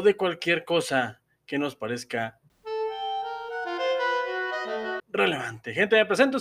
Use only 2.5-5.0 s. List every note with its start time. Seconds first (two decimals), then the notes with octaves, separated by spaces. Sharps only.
2.66 A4
2.89 G5
3.23 A#4
3.50 F#5
3.66 F4
3.79 C5
3.99 B4
4.25 F#4
4.52 D#5
4.66 A3
4.83 F#4